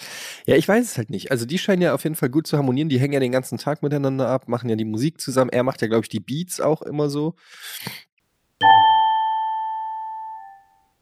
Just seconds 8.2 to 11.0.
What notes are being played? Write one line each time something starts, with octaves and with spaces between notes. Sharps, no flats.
G5 A5 A6 G7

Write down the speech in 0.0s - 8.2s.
Ja, ich weiß es halt nicht. Also die scheinen ja auf jeden Fall gut zu harmonieren. Die hängen ja den ganzen Tag miteinander ab, machen ja die Musik zusammen. Er macht ja, glaube ich, die Beats auch immer so.